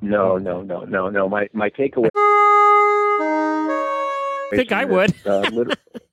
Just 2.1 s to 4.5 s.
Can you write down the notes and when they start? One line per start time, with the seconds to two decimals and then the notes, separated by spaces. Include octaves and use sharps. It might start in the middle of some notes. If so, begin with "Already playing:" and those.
2.16 G#4
3.19 D#4
3.68 C#5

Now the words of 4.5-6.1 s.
I think I from would. uh,